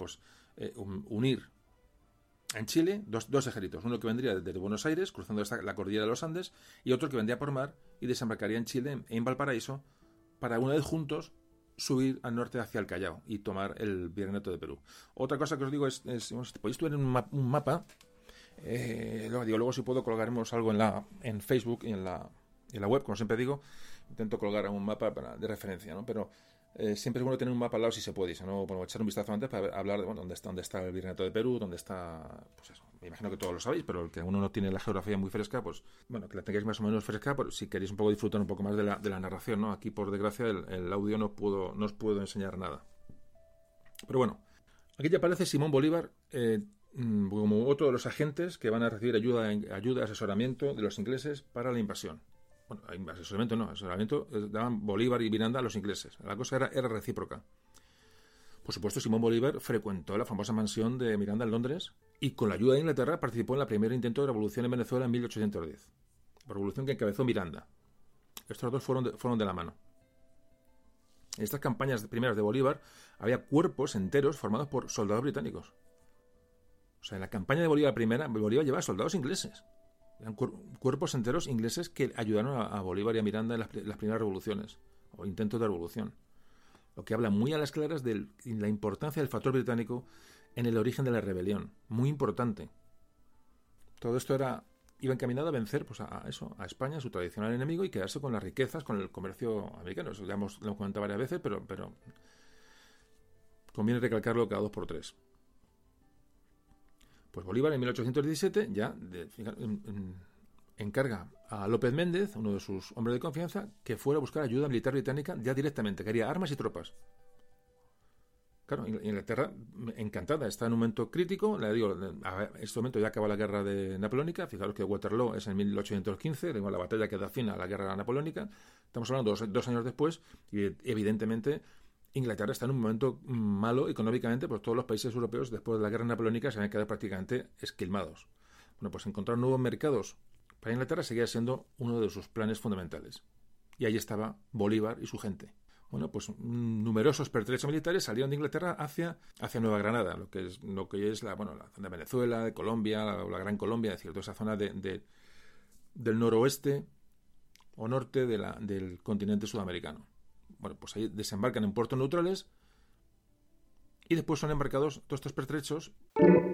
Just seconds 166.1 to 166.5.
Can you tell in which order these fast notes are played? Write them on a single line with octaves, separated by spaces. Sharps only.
A4 D4 F3 F#3 B4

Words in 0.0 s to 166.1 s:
Pues eh, unir en Chile dos, ejércitos. Uno que vendría desde Buenos Aires, cruzando la cordillera de los Andes, y otro que vendría por mar y desembarcaría en Chile, en Valparaíso, para una vez juntos subir al norte hacia el Callao y tomar el Virreinato de Perú. Otra cosa que os digo es, es podéis ver un, un mapa, eh, luego, digo, luego si puedo colgaremos algo en, la, en Facebook y en la, en la web, como siempre digo, intento colgar un mapa de referencia, ¿no? Pero eh, siempre es bueno tener un mapa al lado si se puede, ¿no? Bueno, echar un vistazo antes para hablar de bueno, dónde está, dónde está el Virreinato de Perú, dónde está, pues eso, me imagino que todos lo sabéis, pero el que uno no tiene la geografía muy fresca, pues bueno, que la tengáis más o menos fresca, pues, si queréis un poco disfrutar un poco más de la, de la narración, ¿no? Aquí, por desgracia, el, audio no, puedo, no os puedo enseñar nada. Pero bueno, aquí ya aparece Simón Bolívar eh, como otro de los agentes que van a recibir ayuda, ayuda, asesoramiento de los ingleses para la invasión. Bueno, asesoramiento no, asesoramiento eh, daban Bolívar y Miranda a los ingleses. La cosa era, era recíproca. Por supuesto, Simón Bolívar frecuentó la famosa mansión de Miranda en Londres y con la ayuda de Inglaterra participó en el primer intento de revolución en Venezuela en 1810. Revolución que encabezó Miranda. Estos dos fueron fueron de la mano. En estas campañas primeras de Bolívar había cuerpos enteros formados por soldados británicos. O sea, en la campaña de Bolívar primera, Bolívar llevaba soldados ingleses. Eran cuerpos enteros ingleses que ayudaron a, Bolívar y a Miranda en las, primeras revoluciones, o intentos de revolución. Lo que habla muy a las claras de la importancia del factor británico en el origen de la rebelión. Muy importante. Todo esto era iba encaminado a vencer pues, a, eso, a España, su tradicional enemigo, y quedarse con las riquezas, con el comercio americano. Eso ya lo hemos comentado varias veces, pero, pero conviene recalcarlo cada dos por tres. Pues Bolívar en 1817 ya encarga a López Méndez, uno de sus hombres de confianza, que fuera a buscar ayuda militar británica ya directamente, que haría armas y tropas. Claro, Inglaterra, encantada, está en un momento crítico. Le digo, en este momento ya acaba la guerra de napoleónica. Fijaros que Waterloo es en 1815, digo, la batalla que da fin a la guerra napoleónica. Estamos hablando dos años después, y evidentemente Inglaterra está en un momento malo económicamente, pues todos los países europeos después de la guerra napoleónica se han quedado prácticamente esquilmados. Bueno, pues encontrar nuevos mercados para Inglaterra seguía siendo uno de sus planes fundamentales. Y ahí estaba Bolívar y su gente. Bueno, pues numerosos pertrechos militares salieron de Inglaterra hacia, hacia Nueva Granada, lo que es, lo que es la, la zona de Venezuela, de Colombia, la, Gran Colombia, es decir, toda esa zona de, del noroeste o norte de la, del continente sudamericano. Bueno, pues ahí desembarcan en puertos neutrales y después son embarcados todos estos pertrechos